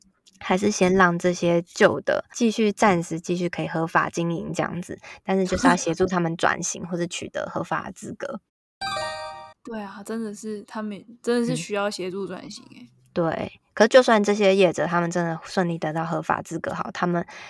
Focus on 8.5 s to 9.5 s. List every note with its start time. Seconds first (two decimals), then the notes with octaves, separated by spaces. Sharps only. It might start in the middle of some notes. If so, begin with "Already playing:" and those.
8.82 G5
8.87 D#6
8.91 D6
8.96 D#5
9.01 A#5